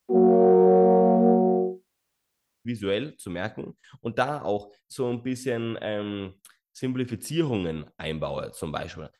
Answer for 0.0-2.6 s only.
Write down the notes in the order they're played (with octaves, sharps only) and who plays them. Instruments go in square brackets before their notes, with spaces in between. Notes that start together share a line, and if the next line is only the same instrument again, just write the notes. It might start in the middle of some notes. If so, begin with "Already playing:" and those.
[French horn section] F#3 A#3 F#4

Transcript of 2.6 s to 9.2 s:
visuell zu merken und da auch so ein bisschen ähm, Simplifizierungen einbaue, zum Beispiel.